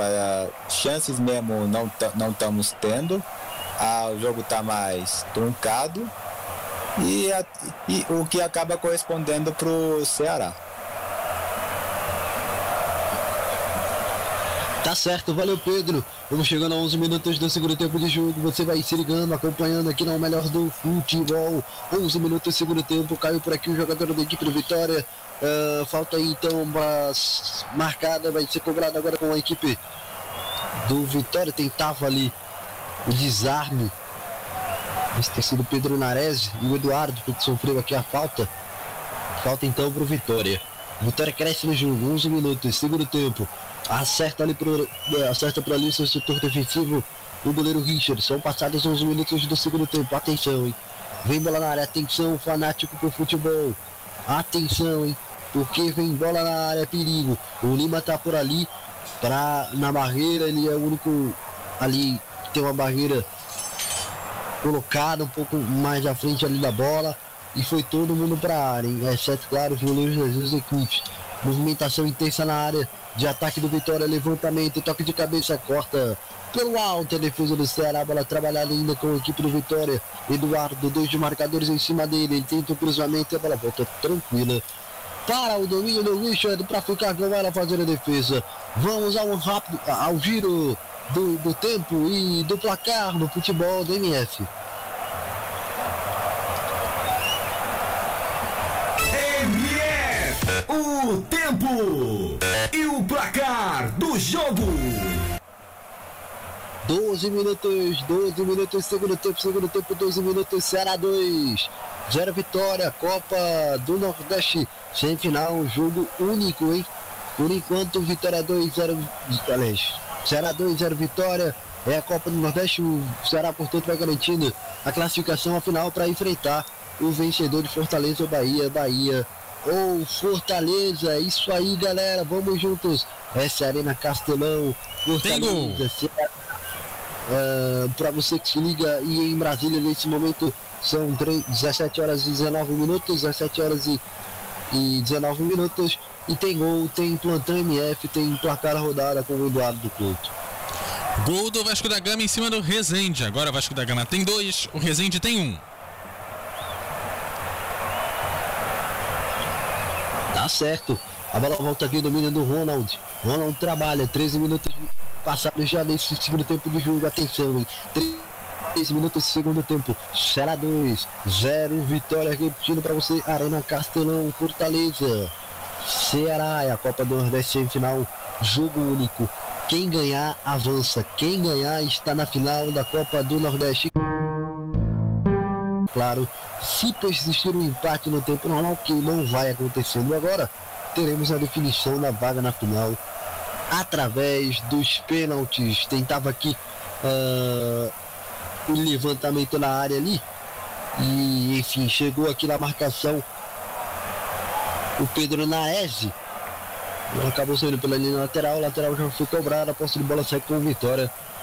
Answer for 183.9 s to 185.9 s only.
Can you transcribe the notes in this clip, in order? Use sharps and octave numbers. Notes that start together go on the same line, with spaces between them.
D#3
A1
G3